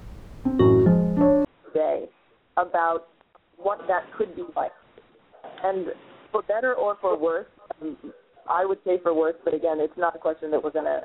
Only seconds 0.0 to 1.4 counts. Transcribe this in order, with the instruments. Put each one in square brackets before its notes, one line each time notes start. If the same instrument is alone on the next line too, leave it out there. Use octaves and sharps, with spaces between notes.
[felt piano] C4
[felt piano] A1 F#2 [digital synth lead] F#4
[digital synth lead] F3 [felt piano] G#3
[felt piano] D4 C#5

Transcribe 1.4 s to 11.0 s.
today about what that could be like, and for better or for worse, um, I would say for worse, but again, it's not a question that we're going to